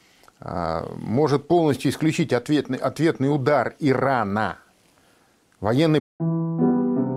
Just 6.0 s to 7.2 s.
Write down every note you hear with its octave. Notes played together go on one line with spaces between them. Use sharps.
E3
G3 B3
C3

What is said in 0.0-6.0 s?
а, может полностью исключить ответный, ответный удар Ирана. Военный